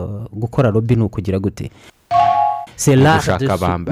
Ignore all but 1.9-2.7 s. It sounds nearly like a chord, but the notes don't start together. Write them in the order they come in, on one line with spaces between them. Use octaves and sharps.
F5 C#6 F#5 G#5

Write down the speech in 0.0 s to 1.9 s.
gukora lobi ni ukugira gute.